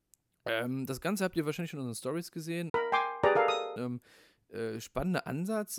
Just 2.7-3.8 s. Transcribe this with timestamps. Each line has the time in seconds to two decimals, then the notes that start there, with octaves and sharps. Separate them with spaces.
2.74 A#4 B5
2.92 G5 G#5 C6 D6
3.23 G4 G#4 B4 D5 A#5
3.35 A4 A#4 F5
3.48 D#6